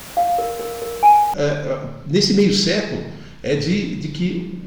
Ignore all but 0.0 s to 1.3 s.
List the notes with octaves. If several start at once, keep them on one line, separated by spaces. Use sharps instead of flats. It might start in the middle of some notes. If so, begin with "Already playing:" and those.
F5
A#4
A#4
A#4
G#5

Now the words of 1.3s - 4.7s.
é, nesse meio século é de, de que